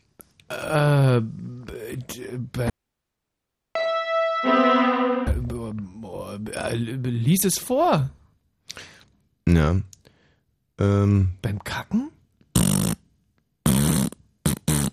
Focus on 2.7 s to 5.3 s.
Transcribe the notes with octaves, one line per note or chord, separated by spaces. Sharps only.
E5
B3 C4